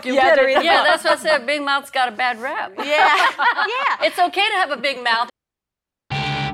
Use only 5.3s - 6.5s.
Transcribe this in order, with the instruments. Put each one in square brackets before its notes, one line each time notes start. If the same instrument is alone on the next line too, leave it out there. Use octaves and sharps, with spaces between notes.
[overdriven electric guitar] C#2 D3 [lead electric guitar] G4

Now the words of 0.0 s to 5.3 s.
You You have to read the Yeah, book. that's what I said. Big mouth's got a bad rap. yeah yeah It's okay to have a big mouth.